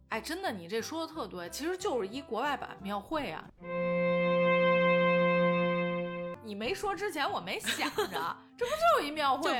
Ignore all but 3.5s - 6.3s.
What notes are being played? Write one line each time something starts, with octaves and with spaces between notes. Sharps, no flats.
F3 C5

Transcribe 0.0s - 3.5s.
哎，真的，你这说的特对，其实就是一国外版庙会啊。